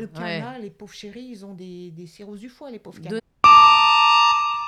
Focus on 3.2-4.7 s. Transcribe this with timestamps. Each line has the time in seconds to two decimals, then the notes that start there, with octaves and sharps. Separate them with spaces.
3.44 A5 A#5 D6 D#6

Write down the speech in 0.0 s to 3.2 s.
Le ouais. canard, les pauvres chéris, ils ont des, des cirrhoses du foie, les pauvres canards.